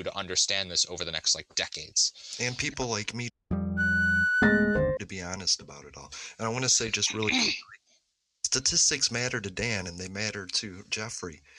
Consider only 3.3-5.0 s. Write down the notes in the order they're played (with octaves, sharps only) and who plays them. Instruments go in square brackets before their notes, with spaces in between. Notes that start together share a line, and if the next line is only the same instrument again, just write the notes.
[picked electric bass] F2 G3
[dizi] F#6
[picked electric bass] D#1 A3 B3 [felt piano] G#3 A6 A#6
[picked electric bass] G1 D#2 D3 [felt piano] C5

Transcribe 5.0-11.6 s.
to be honest about it all. And I want to say just really quickly, statistics matter to Dan and they matter to Jeffrey,